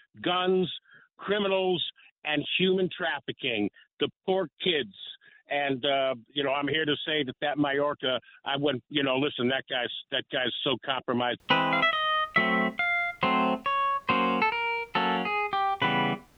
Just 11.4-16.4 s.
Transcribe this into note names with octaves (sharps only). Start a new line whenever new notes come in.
E3 G#3 C4 B4
F5
E5
D#5
F#3 A3 C4 E5
F5
F#3 A3 C4 C5
C#5
F#3 A#3 C#4 C5
A4
A#4
F#3 A#3 C#4 A4
G#4
G4
C#3 E3 G3 B3 B4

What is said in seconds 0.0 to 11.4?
guns, criminals, and human trafficking, the poor kids. And uh, you know, I'm here to say that that Mayorkas, I went, you know, listen, that guy's that guy's so compromised.